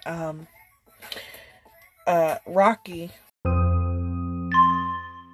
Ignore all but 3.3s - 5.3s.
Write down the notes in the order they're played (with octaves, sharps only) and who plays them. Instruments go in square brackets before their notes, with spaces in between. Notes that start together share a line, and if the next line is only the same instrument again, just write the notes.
[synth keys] F2 C4 D#6
[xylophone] C6 A6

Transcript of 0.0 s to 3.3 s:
um uh Rocky